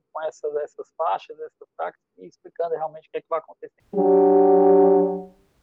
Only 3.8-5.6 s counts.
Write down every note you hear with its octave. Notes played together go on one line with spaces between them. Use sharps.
F#3 D4 G4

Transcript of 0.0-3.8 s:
com essas, essas faixas, essas taxas, e explicando realmente o que, é que vai acontecer